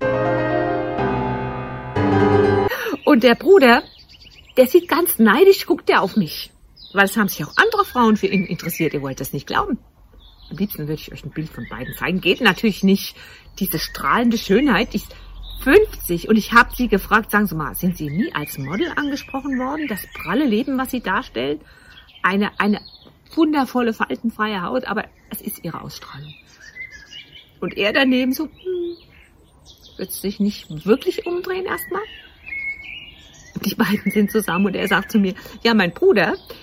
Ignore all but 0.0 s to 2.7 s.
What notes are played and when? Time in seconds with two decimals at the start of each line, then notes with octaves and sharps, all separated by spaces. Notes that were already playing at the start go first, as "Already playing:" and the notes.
0.01 B1 B2 G#3 C4 C5
0.13 D#4 D#5
0.25 F4 F5
0.37 D#4 D#5
0.50 F4
0.66 G4
0.98 C2 B2 B3 G4
1.96 G#1 G2 D3 G#3 G#4
2.12 G4
2.19 G#3 G#4
2.32 G4
2.44 G4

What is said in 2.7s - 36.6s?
Und der Bruder, der sieht ganz neidisch, guckt der auf mich. Weil es haben sich auch andere Frauen für ihn interessiert. Ihr wollt das nicht glauben. Am liebsten würde ich euch ein Bild von beiden zeigen. Geht natürlich nicht. Diese strahlende Schönheit, die 50 und ich habe sie gefragt, sagen Sie mal, sind Sie nie als Model angesprochen worden? Das pralle Leben, was Sie darstellen? Eine, eine wundervolle, faltenfreie Haut, aber es ist Ihre Ausstrahlung. Und er daneben so, hm, wird sich nicht wirklich umdrehen erstmal? Die beiden sind zusammen und er sagt zu mir, ja, mein Bruder,